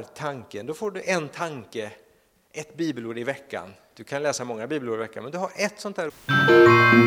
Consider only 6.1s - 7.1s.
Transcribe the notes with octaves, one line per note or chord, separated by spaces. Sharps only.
G2 C#3 E6 G6
F4 A#4 D#5 A5 E6
A#2 C6 C#6 G6 A#6 C7 D#7
A#3 B3 F4